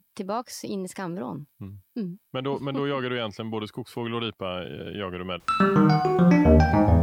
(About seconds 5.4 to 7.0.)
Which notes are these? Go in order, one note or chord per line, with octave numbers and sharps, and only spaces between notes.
E6
G3
D#3
F#5
F#4
F3
D4
D#2
G5
G#2
E2